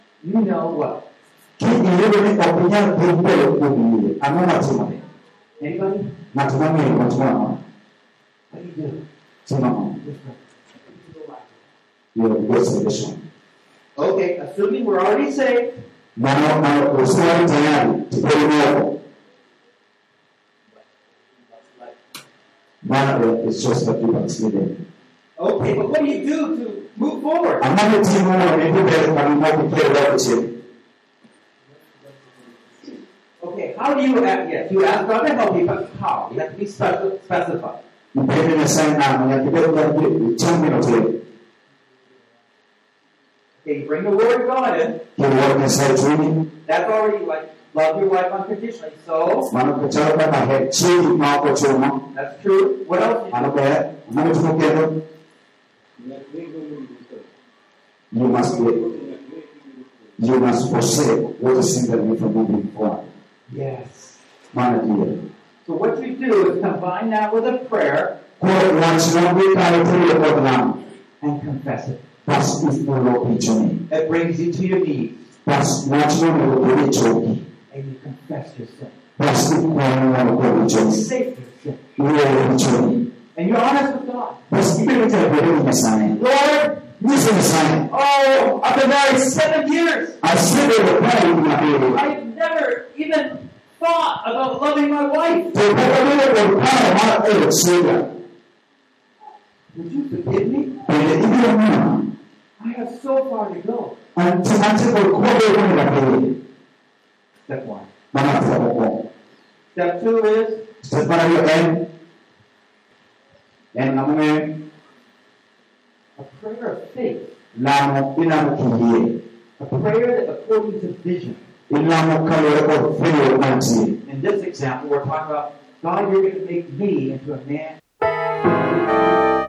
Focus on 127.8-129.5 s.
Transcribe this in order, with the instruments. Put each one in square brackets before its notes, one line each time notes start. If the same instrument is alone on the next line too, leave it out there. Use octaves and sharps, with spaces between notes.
[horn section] D#3 G#4 [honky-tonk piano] A4 E5 [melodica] B5
[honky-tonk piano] A2 F3 [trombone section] C3 E3 [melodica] G#3
[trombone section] C2 E4 A4 [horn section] D5 G5 [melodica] D#5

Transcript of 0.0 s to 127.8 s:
you know what? Kini ile ni okunya kumbele kubile. Amana tuma. Anybody? Natumani natumani. What do you do? Tuma. Hiyo ndio solution. Okay, assuming we're already saved, Na na uswali tayari. Tupele moyo. Maana it's just that you consider. okay, but what do you do to move forward? Amana timu ni kubele kwa mmoja kile wako chini. Okay, how do you ask? Yes, you ask God to help you, but how? You have to be speci- specified. Mpende na sana na kibele kwa chambi na tele. Okay, you bring the Word of God in. Kile wako saituni. That's already like love your wife unconditionally. So Maana kuchara kama he chini na wako that's true. What else? You must be you must forsake what is hindering you from moving forward. Yes. My dear. So what you do is combine that with a prayer Kwa wanachungu kale tele kwa namu. and confess it. Basi ufulo pichoni. It brings you to your knees Basi wanachungu kwa pichoni. and you confess your sin. Basi kwa mwana kwa You say your sin. And you're honest with God. Basi kipindi cha kuelewa Messiah. Lord, Nisi Messiah. oh, I've been married seven years. Asebe pale unapele. I've never even thought about loving my wife. Tupaka vile kwa pale mara ile shida. Would you forgive me? Kwenye ile mwana. I have so far to go. Antimache kwa kwa ile unapele. Step one. Mama kwa kwa. Step two is Separa En namune a prayer of faith. A prayer that according to vision. Ilamo kale kwa vile unati. In this example, we're talking about God, you're going to make me into a man,